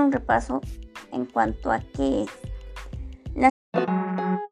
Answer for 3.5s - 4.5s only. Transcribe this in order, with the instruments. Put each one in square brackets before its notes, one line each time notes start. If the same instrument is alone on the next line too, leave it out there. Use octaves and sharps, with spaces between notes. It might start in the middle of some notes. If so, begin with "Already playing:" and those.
[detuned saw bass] F3 [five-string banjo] A3 B3 F#4
[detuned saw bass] F#3 [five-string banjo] G#3
[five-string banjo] G#4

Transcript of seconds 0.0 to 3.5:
un repaso en cuanto a qué es. La